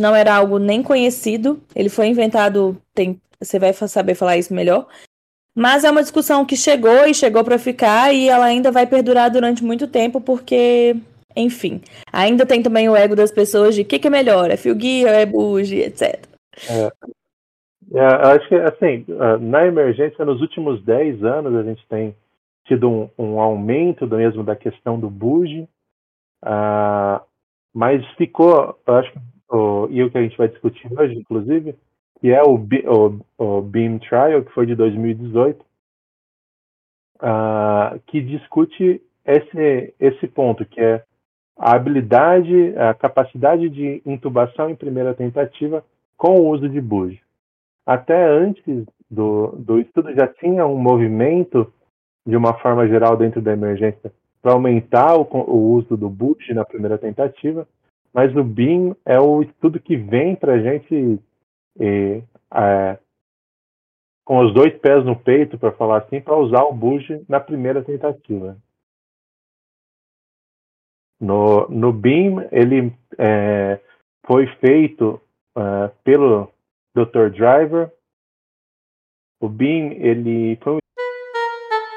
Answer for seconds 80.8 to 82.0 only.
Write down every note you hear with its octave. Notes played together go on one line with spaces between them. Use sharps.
B4
A#4
A4